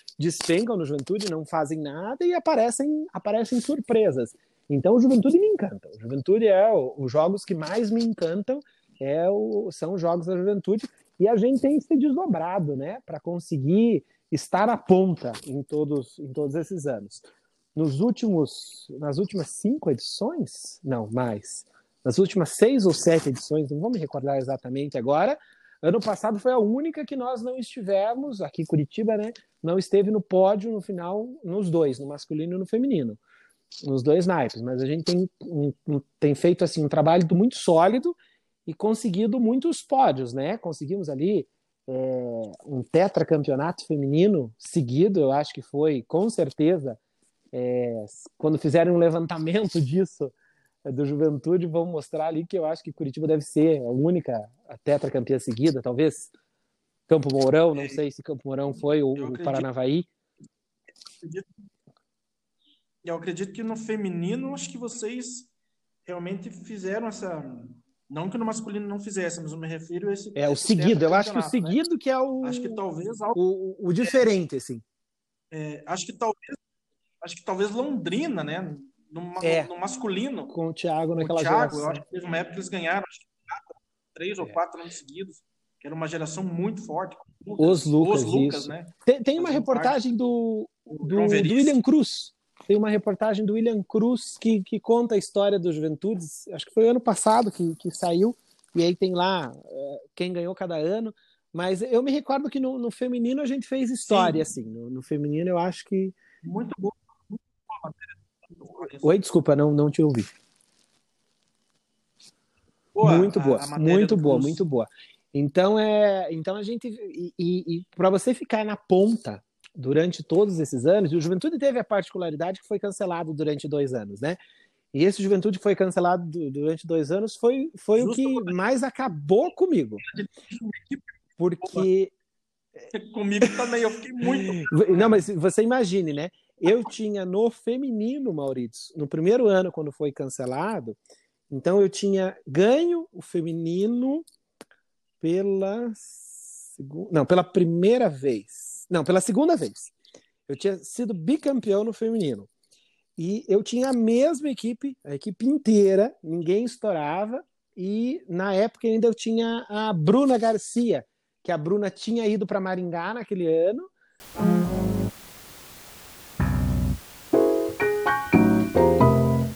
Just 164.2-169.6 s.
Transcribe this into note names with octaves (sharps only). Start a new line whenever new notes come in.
F3 G#3
G#1 F#3
B1 F2 C#3
E4 F#4 G#4 A#4 C5
G#4 F#6 A#6 D7
G#5 C#6 F#6 G6 A#6
A1 F#3 D#4 D7
E2 F4 G4 G#4 C5 A#5
F1 C3 A#4 E5 B5 D#6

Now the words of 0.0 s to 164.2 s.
despencam no juventude, não fazem nada e aparecem, aparecem surpresas. Então o juventude me encanta. O juventude é os jogos que mais me encantam é o, são os jogos da juventude e a gente tem se desdobrado, né, para conseguir estar à ponta em todos em todos esses anos. Nos últimos nas últimas cinco edições, não mais nas últimas seis ou sete edições, não vou me recordar exatamente agora. Ano passado foi a única que nós não estivemos, aqui em Curitiba, né? Não esteve no pódio no final, nos dois, no masculino e no feminino, nos dois naipes. Mas a gente tem, um, tem feito assim um trabalho muito sólido e conseguido muitos pódios, né? Conseguimos ali é, um tetracampeonato feminino seguido, eu acho que foi, com certeza, é, quando fizerem um levantamento disso, é do Juventude vão mostrar ali que eu acho que Curitiba deve ser a única tetracampeã seguida, talvez Campo Mourão, não é. sei se Campo Mourão foi ou o Paranavaí. Eu acredito que no feminino, acho que vocês realmente fizeram essa. Não que no masculino não fizesse, mas eu me refiro a esse. É, o seguido, eu acho que o né? seguido né? que é o. Acho que talvez. O, o diferente, assim. É, acho que talvez. Acho que talvez Londrina, né? no, é. no, masculino. Com o Thiago naquela o Thiago, geração. eu acho que teve uma época que eles ganharam acho, três é. ou quatro anos seguidos, que era uma geração muito forte. Os Lucas, Os Lucas isso. né? Tem, tem uma reportagem do, do, do William Cruz. Tem uma reportagem do William Cruz que, que conta a história dos Juventudes. Acho que foi ano passado que, que saiu. E aí tem lá uh, quem ganhou cada ano. Mas eu me recordo que no, no feminino a gente fez história, Sim. assim. No, no, feminino eu acho que. Muito boa Oi, desculpa, não, não te ouvi. Boa, muito boa, muito boa, muito boa. Então é, então a gente e, e, e para você ficar na ponta durante todos esses anos, o Juventude teve a particularidade que foi cancelado durante dois anos, né? E esse Juventude foi cancelado durante dois anos foi, foi o que mais acabou comigo. Porque. Comigo também, eu fiquei muito. Não, mas você imagine, né? Eu tinha no feminino, Maurício, no primeiro ano, quando foi cancelado, então eu tinha ganho o feminino pela segunda. Não, pela primeira vez. Não, pela segunda vez. Eu tinha sido bicampeão no feminino. E eu tinha a mesma equipe, a equipe inteira, ninguém estourava. E na época ainda eu tinha a Bruna Garcia, que a Bruna tinha ido para Maringá naquele ano,